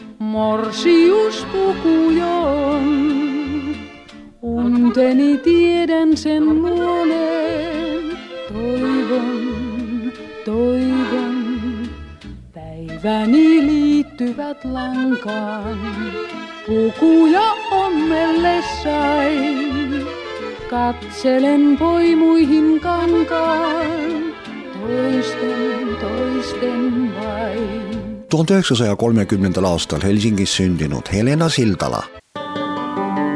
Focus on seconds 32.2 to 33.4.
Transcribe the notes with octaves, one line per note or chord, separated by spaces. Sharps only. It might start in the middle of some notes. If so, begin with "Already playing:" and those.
D4
D4
B3
G3
D3